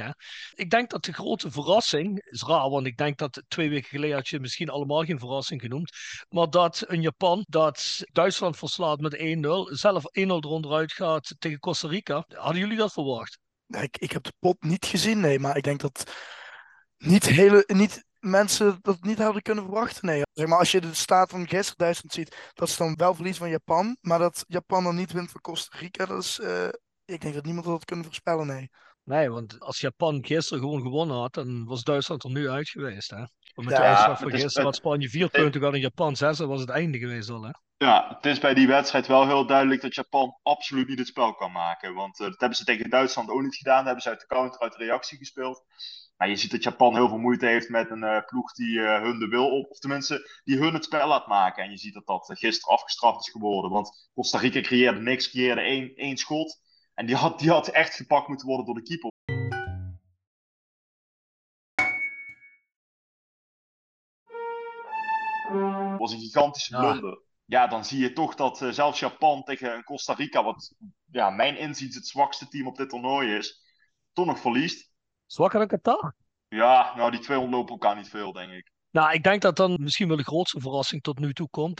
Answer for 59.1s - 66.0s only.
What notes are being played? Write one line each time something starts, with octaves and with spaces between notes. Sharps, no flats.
G#2 C3 A#4 B6
F#4 G5 F#6
F#2
C#7
A#4
A5
G3